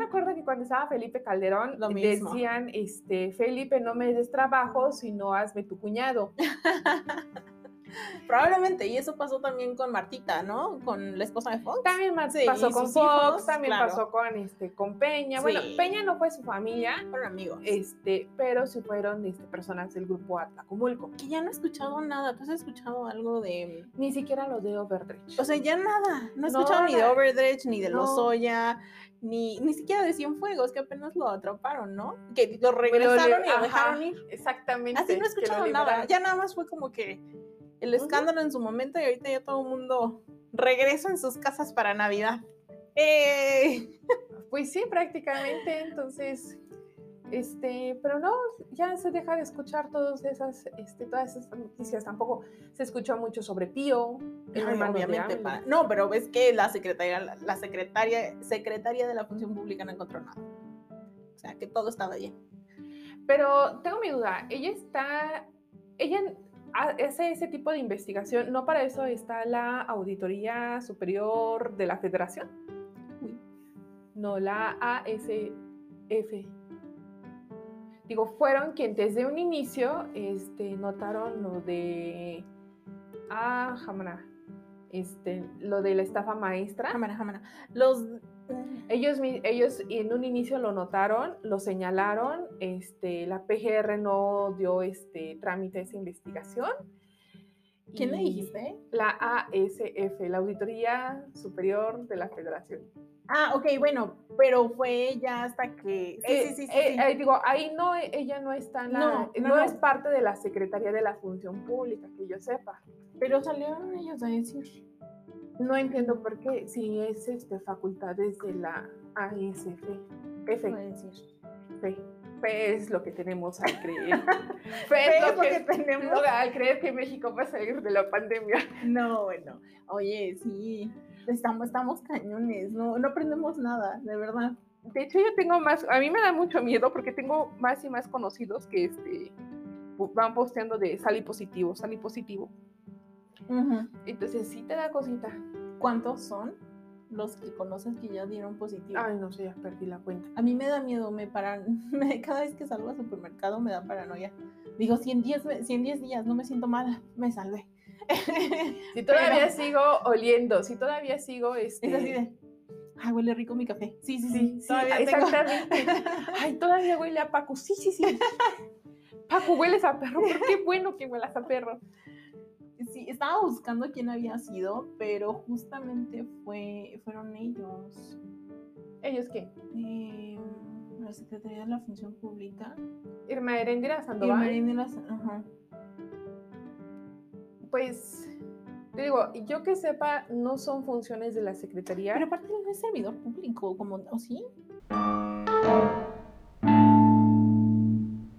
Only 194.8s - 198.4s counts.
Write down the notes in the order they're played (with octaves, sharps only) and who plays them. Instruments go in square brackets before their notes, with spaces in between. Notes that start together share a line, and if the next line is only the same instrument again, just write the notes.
[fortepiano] G#2 D6
[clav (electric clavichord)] A4
[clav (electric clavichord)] G1 A3 D#4 [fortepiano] G#2 A#3
[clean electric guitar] A2 D4 A5